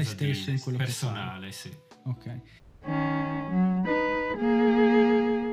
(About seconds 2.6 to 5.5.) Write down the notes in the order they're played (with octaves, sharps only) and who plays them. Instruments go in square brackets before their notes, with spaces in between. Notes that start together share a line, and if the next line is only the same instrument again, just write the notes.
[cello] D#3 C#4
F#3
D#4 B4
A#3 G#4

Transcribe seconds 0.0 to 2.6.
stesso in quello che personale, sì. Ok,